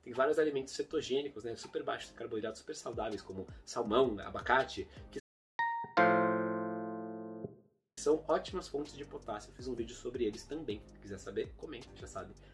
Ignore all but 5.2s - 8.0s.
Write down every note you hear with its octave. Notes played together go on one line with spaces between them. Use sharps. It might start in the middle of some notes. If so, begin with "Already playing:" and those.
A#5
A2 F3 C5 F5